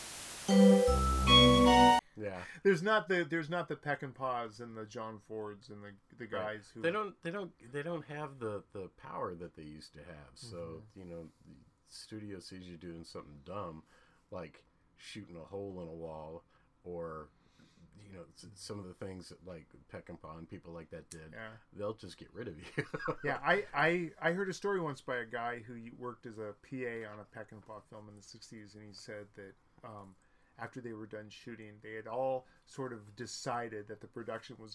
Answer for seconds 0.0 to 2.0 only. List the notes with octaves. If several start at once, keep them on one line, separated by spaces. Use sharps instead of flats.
G3 B4 C5 G5
C2 E6
B3 B4 D5 C#6
F#5 A#5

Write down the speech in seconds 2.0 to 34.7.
Yeah. There's not the there's not the Peckinpahs and the John Fords and the the guys who They don't they don't they don't have the the power that they used to have. So, Mm-hmm. you know, the studio sees you doing something dumb like shooting a hole in a wall or you know some of the things that like Peckinpah and people like that did. Yeah. They'll just get rid of you. Yeah, I, I I heard a story once by a guy who worked as a PA on a Peckinpah film in the '60s, and he said that um, after they were done shooting, they had all sort of decided that the production was